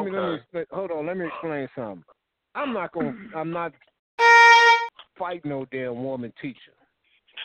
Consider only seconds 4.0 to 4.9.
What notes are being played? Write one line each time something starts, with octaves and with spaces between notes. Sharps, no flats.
A#4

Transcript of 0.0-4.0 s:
Let me let me explain, hold on. Let me explain something. I'm not going. to I'm not